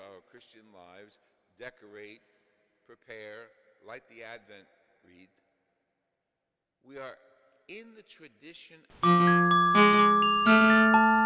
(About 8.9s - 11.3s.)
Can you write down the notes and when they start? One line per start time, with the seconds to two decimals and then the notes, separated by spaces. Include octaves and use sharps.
9.03 F3 D6
9.27 G#6
9.51 D6
9.75 G#3 D6
9.99 D6
10.22 F7
10.47 A3 F6
10.70 A6
10.94 A5